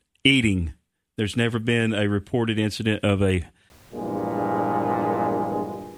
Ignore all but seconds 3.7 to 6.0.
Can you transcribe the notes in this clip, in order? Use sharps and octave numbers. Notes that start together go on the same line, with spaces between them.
A#1 E2 G2 A#2 G#3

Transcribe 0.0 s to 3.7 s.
eating. There's never been a reported incident of a